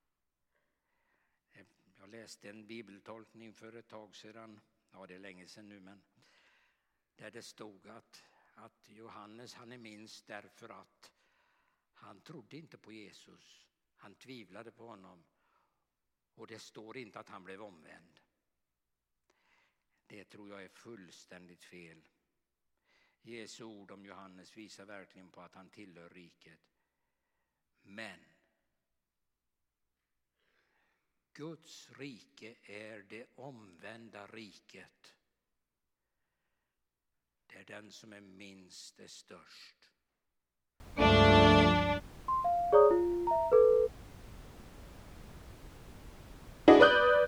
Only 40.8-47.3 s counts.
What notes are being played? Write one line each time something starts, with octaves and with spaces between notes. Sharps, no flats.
C#2 G2 F3 A3 D4
C6
F5
G#4 C#5 D5 A#5 D#6
F4
E5 A#5
A4 B4
D4 E4 F#4 G#4 D5 D#5
B4 D5 D#6 F#6 G6